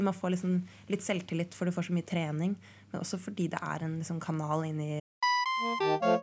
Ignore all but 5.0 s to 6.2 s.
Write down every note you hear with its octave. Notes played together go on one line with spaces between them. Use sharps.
B5
C6
A#3
D#3 G4 A5
F3 A3 C#5 F5